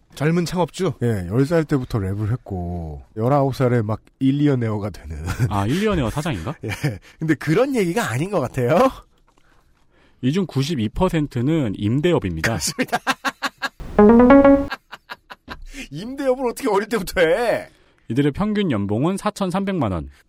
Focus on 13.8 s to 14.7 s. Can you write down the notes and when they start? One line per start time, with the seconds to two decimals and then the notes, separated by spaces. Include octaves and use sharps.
13.99 G#3
14.09 A#3
14.19 B3
14.30 C#4
14.45 C#4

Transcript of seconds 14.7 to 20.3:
임대업을 어떻게 어릴 때부터 해? 이들의 평균 연봉은 4,300만 원,